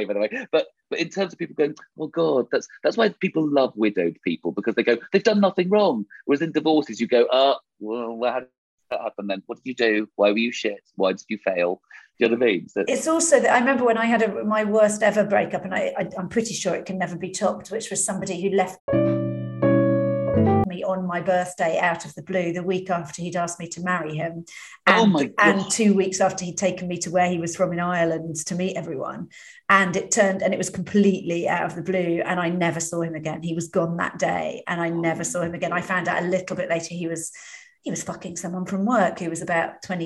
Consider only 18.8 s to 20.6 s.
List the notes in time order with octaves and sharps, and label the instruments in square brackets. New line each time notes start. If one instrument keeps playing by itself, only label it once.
[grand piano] C#5
[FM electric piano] B2 G3 C#4 E4 [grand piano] D5
[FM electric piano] B2 G3 C#4 E4 [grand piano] C#5
[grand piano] C#5
[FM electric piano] G2 D3 A3 E4 [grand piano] B4
[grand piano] G4